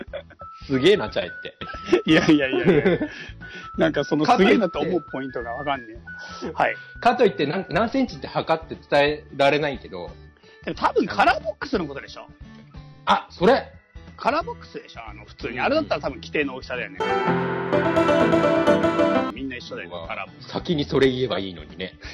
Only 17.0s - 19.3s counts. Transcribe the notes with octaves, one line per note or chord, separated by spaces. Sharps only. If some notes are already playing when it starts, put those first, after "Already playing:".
Already playing: B1 B2 G3 B3 A4
G4
F1 F2 C3
F1 F2 C3 D4
E4
E4
D4
E2 C3 E3 A3 E4
E4
D4
E4
G2 E3 A3 D4
E4
D4
C4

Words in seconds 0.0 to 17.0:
すげえな、チャイって。いやいやいやいや。なんかそのすげえなと思うポイントがわかんねえ。はい。かといって何何センチって測って伝えられないけど、でも多分カラーボックスのことでしょあ、それカラーボックスでしょあの、普通に。あれだったら多分規定の大きさだよね。